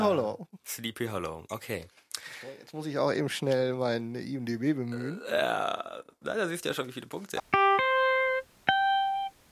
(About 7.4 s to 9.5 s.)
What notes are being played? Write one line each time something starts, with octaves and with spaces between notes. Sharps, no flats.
G4
C5
G5